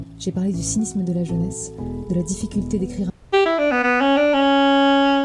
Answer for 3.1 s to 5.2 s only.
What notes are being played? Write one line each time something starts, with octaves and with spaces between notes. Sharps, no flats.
G4
E4
D4
B3
B3
C#4
D4
C#4